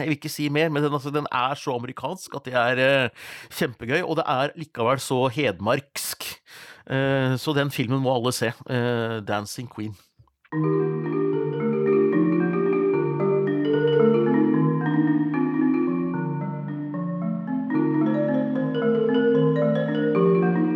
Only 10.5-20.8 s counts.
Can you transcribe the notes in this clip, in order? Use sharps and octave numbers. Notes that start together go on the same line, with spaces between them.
D#3 D#4
G4
F4
A#3
D4 F4
G4
D3 A4
A#4
A3
G4
D4 G4
F4
F3 D#4
F4
A#3
G4
D4
G4
D3 F4
G3 G4
D4
A4
D3 A#4
A#4
A4
A3
F4
C4
D#4
D#3
A#3 D4
D#4
D4
C4 F4
D#4
C4
F4
F3
D3
G3
D4
F3
A3
C4
D#4
D3 F4
D#4
A3
C5
D5
C4
C5
D#3 C5
A#4
A3
A4
C4
A#4
D#3 C5
D5
A3
C5
D4
A#4
F3 G4
F4
A#3
D#4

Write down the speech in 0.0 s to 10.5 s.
Jeg vil ikke si mer, men den, altså, den er så amerikansk at det er eh, kjempegøy. Og det er likevel så hedmarksk. Eh, så den filmen må alle se. Eh, 'Dancing Queen'.